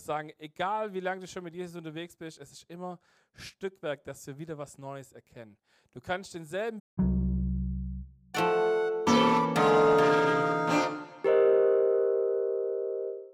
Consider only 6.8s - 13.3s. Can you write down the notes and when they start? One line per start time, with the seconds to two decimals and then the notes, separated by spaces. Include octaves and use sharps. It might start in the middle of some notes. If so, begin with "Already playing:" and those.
6.99 C2 F#3
8.34 F3 A3 D5 F#5
9.07 B2 E3 A#3 C#4 A4 B5 D6
9.56 D3 G#3 D#4 F5
9.98 C3 F4
10.67 A#2 C4 D4
11.24 G4 A#4 C5 D#5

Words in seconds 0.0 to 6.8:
sagen, egal wie lange du schon mit Jesus unterwegs bist, es ist immer Stückwerk, dass wir wieder was Neues erkennen. Du kannst denselben